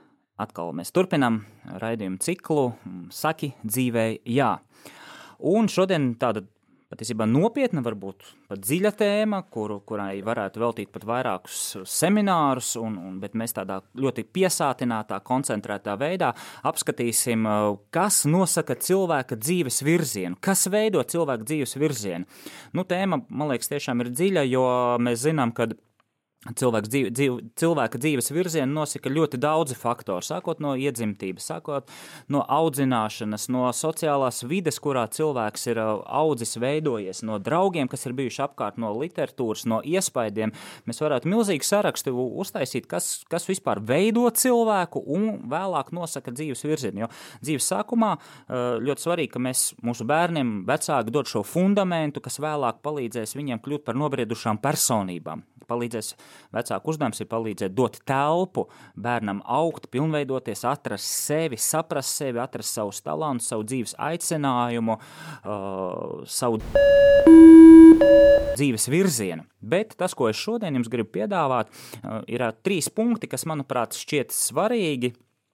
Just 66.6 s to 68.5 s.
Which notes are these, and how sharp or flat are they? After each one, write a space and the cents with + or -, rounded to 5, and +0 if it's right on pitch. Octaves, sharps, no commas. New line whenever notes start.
C#5 +30
E4 -25
C#5 +40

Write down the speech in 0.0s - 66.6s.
atkal mēs turpinām raidījumu ciklu Saki dzīvei jā. Un šodien tāda patiesībā nopietna, varbūt pat dziļa tēma, kuru, kurai varētu veltīt pat vairākus seminārus, un, un, bet mēs tādā ļoti piesātinātā, koncentrētā veidā apskatīsim, kas nosaka cilvēka dzīves virzienu, kas veido cilvēka dzīves virzienu. Nu, tēma, man liekas, tiešām ir dziļa, jo mēs zinām, ka Cilvēks dzīve, dzīve, cilvēka dzīves virzienu nosaka ļoti daudzi faktori, sākot no iedzimtības, sākot no audzināšanas, no sociālās vides, kurā cilvēks ir uh, audzis, veidojies, no draugiem, kas ir bijuši apkārt, no literatūras, no iespaidiem. Mēs varētu milzīgu sarakstu uztaisīt, kas, kas vispār veido cilvēku un vēlāk nosaka dzīves virzienu. Jo dzīves sākumā uh, ļoti svarīgi, ka mēs mūsu bērniem, vecāki dod šo fundamentu, kas vēlāk palīdzēs viņiem kļūt par nobriedušām personībām, palīdzēs Vecāku uzdevums ir palīdzēt dot telpu bērnam augt, pilnveidoties, atrast sevi, saprast sevi, atrast savus talantus, savu dzīves aicinājumu, uh, savu